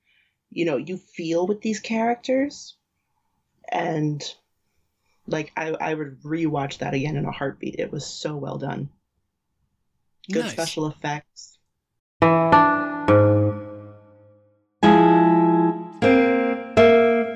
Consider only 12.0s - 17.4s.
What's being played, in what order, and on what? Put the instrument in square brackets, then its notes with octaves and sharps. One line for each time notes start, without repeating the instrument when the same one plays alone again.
[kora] E3
D4
G#2
[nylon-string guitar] F3 G#3 E4 G#5
A#3 C4
A#3 E5